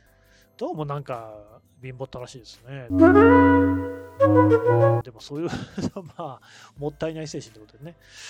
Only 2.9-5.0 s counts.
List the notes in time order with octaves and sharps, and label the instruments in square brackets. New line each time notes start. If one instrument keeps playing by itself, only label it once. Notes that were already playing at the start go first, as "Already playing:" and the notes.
Already playing: [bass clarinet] F#2
[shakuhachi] E4
F#4
G#4
A#4
B4
[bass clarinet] G#2 [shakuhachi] C#5
[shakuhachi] B4
A#4
[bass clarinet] A#2 [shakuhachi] B4
[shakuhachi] C#5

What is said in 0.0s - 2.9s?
どうもなんか、貧乏ったらしいですね。